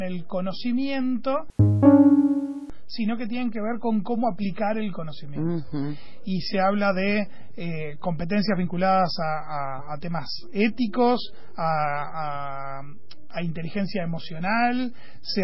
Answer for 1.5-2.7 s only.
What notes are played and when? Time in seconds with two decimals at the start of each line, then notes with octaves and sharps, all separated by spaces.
1.59 G#2
1.83 C#4 D4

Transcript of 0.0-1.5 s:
el conocimiento,